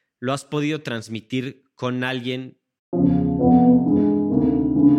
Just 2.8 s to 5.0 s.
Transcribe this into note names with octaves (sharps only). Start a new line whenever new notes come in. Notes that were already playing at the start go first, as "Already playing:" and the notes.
E2 C#3 F3
F2 C3 F3 B3
G2 E3 G#3
D2 C3 D#3 A#3
C#3 E3 A3 D4